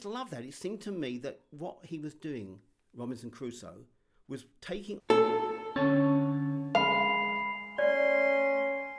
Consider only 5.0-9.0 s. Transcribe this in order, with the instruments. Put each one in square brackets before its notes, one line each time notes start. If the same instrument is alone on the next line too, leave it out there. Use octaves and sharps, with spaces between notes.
[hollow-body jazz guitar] A4
[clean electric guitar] D3 C#5 A5 [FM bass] C#4
[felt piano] G#3 [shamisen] F5 [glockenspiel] B5 C7 F7
[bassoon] C#4 [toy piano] D5 [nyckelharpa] C6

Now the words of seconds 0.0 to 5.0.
love that. It seemed to me that what he was doing, Robinson Crusoe, was taking